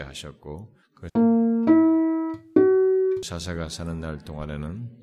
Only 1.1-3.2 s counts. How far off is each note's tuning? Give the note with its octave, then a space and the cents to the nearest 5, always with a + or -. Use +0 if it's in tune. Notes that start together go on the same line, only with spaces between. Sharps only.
A#3 -25
E4 -35
F#4 +35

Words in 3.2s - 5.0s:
사사가 사는 날 동안에는